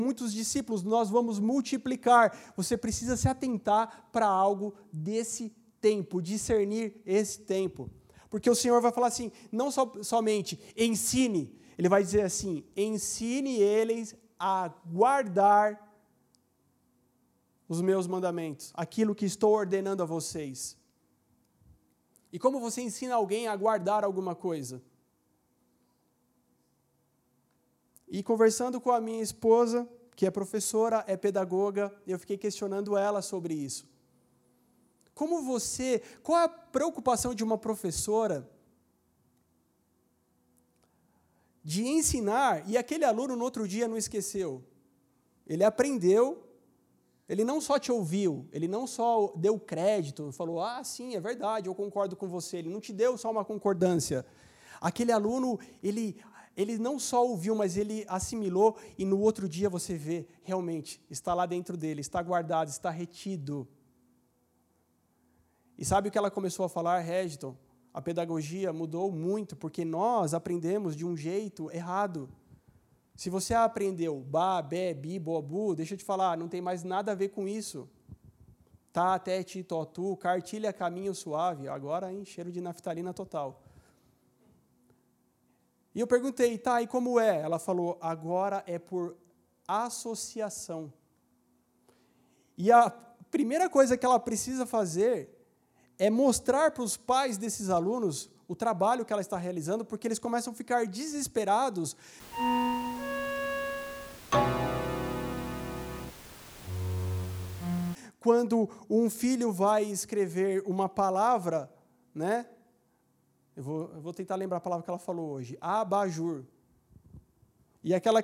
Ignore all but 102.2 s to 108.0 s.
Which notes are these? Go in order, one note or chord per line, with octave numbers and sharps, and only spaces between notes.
B3 A#5
C#5
C2 B2 E3 A#3 D5 G#5 C#6
D4
F#2
F3